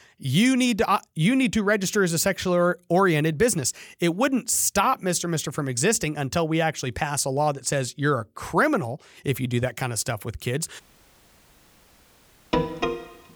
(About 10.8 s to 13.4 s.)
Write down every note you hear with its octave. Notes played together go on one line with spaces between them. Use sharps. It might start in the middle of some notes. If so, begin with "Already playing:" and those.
D#3 E4 B4 A5 B5
F4 A#4 D#6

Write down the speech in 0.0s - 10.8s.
you need to uh, you need to register as a sexually oriented business. It wouldn't stop mr mister from existing until we actually pass a law that says you're a criminal if you do that kind of stuff with kids.